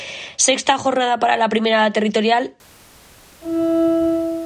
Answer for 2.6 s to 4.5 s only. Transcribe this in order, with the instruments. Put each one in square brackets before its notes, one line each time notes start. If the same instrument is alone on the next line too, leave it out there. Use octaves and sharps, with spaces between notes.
[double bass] E4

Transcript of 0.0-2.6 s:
Sexta jornada para la primera territorial